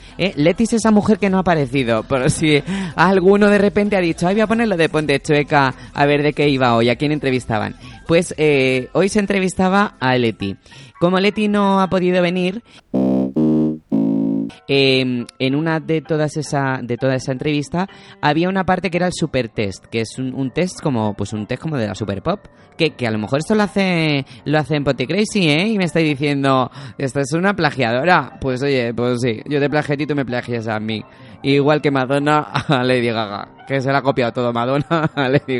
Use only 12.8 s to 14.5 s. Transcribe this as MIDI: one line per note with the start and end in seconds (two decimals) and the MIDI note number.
12.93 13.25 36
13.36 13.71 39
13.91 14.45 33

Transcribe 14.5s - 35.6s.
eh, en una de todas esa, de toda esa entrevista había una parte que era el super test, que es un, un test como, pues un test como de la super pop, que, que a lo mejor esto lo hace, lo hace en Potty Crazy, ¿eh? Y me estáis diciendo, esta es una plagiadora. Pues oye, pues sí, yo te plagié a tú me plagias a mí. Igual que Madonna a Lady Gaga, que se la ha copiado todo Madonna a Lady